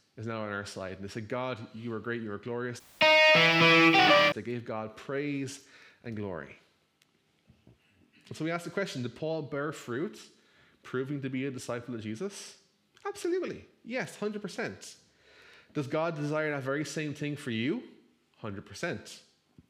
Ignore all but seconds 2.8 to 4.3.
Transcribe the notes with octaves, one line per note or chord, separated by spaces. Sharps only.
D#4
E3
E3
G4 F#5
D#3 D5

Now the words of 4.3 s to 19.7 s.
They gave God praise and glory. And so we asked the question Did Paul bear fruit, proving to be a disciple of Jesus? Absolutely. Yes, 100%. Does God desire that very same thing for you? 100%.